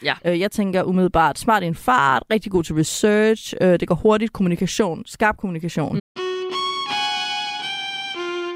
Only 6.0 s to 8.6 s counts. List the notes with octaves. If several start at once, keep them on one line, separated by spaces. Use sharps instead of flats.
F#4
C#6
F#5 G#5
G5
F4